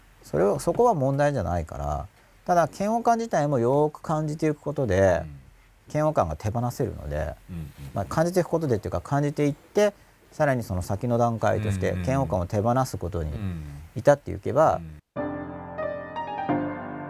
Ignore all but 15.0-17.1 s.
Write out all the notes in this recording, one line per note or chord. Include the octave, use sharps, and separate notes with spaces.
F1 F2 D3 D5
D#5
D5
A#5
G#5
G5
G1 G2 D3 F3 F4 F5